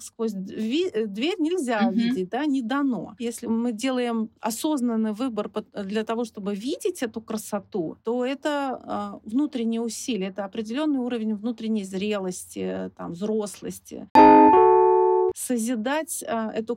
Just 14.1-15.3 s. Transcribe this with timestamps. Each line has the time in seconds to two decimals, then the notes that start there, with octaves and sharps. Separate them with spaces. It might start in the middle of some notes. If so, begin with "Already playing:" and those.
14.15 C4 D#4 G#4 A5
14.53 F#4 A4